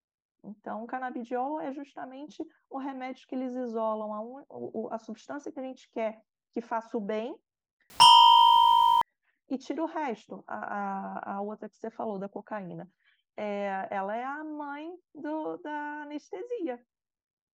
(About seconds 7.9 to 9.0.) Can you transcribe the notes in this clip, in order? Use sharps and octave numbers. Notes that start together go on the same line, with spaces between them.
A#5 B5 G7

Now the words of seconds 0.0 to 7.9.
Então, o canabidiol é justamente o remédio que eles isolam a, un... a substância que a gente quer que faça o bem